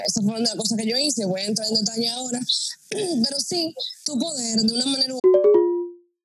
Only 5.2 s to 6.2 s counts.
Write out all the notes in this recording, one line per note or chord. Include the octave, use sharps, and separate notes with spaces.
F#4
D5
G#4
F4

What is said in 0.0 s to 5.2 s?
esa fue una de las cosas que yo hice, voy a entrar en detalle ahora, pero sí, tu poder de una manera u